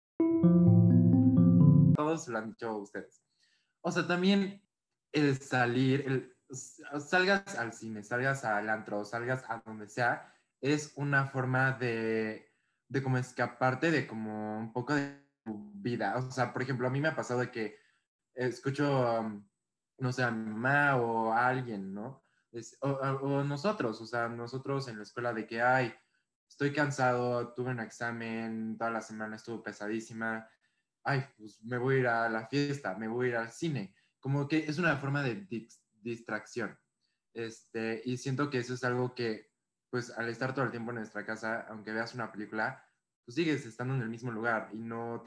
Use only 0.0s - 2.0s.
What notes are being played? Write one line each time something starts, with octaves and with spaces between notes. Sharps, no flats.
E4
F3
A2
B3
C4
F3
D3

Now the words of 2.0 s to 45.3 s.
todos lo han dicho ustedes. O sea, también el salir, el, salgas al cine, salgas al antro, salgas a donde sea, es una forma de, de como escaparte de como un poco de tu vida. O sea, por ejemplo, a mí me ha pasado de que escucho, no sé, a mi mamá o a alguien, ¿no? Es- o, nosotros, o sea, nosotros en la escuela de que, ay, estoy cansado, tuve un examen, toda la semana estuvo pesadísima, ay, pues me voy a ir a la fiesta, me voy a ir al cine. Como que es una forma de dis- distracción. Este, y siento que eso es algo que, pues al estar todo el tiempo en nuestra casa, aunque veas una película, pues sigues estando en el mismo lugar y no